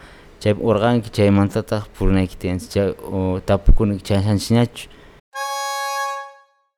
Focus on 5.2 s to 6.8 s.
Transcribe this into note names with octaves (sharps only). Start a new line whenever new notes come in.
C#5 G#5